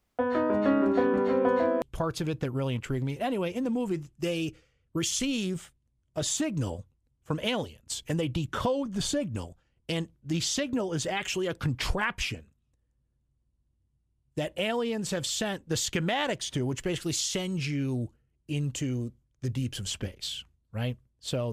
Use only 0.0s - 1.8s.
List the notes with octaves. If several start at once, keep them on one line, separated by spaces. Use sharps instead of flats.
B3
D#4
G#3
C#4
G3
B3
G3
C4
B3
E4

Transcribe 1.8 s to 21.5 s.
parts of it that really intrigue me. Anyway, in the movie, they receive a signal from aliens and they decode the signal, and the signal is actually a contraption that aliens have sent the schematics to, which basically sends you into the deeps of space, right? So